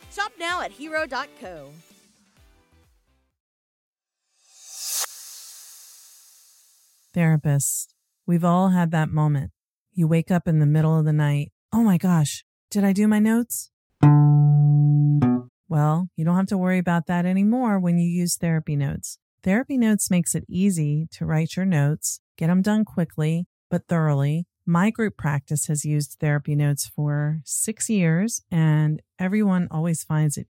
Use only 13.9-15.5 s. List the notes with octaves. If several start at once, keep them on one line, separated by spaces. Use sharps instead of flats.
D3
B2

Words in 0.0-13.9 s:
Shop now at hero.co. Therapist, we've all had that moment. You wake up in the middle of the night. Oh my gosh, did I do my notes?